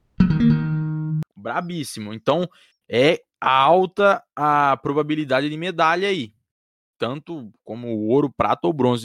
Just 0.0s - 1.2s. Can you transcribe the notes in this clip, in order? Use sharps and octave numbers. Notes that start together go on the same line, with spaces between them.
F#3
D#3
A#3
D#3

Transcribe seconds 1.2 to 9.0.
Brabíssimo. Então, é alta a probabilidade de medalha aí. Tanto como ouro, prata ou bronze.